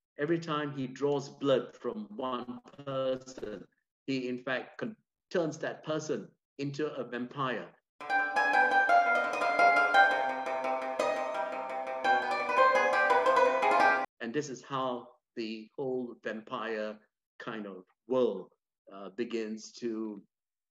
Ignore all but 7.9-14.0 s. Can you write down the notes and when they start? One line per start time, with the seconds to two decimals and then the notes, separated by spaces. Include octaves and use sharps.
8.01 D3
8.10 G5
8.19 D3
8.36 D3 G#5
8.53 B3 G5
8.71 D3 G5
8.89 D3 F5
9.06 B3
9.15 D#5
9.24 D3
9.33 D#5
9.41 D3 F5
9.59 G#3 F5
9.76 D3 F5
9.94 C3 G5
10.11 C3
10.29 C3
10.46 C3
10.64 C3
10.82 C3
10.99 C3 D#5
11.16 C3
11.34 G3
11.52 C3
11.69 C3
11.87 C3
12.04 B2 G5
12.22 B3
12.31 D5
12.40 B3
12.49 B4
12.57 G3 C5
12.75 B3 G#4
12.93 G3 G4
13.10 C3 B4
13.26 F3 C5
13.36 B4
13.45 C3
13.62 C3 G#4
13.71 F4
13.80 G#3 G4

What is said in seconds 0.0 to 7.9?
every time he draws blood from one person, he in fact turns that person into a vampire.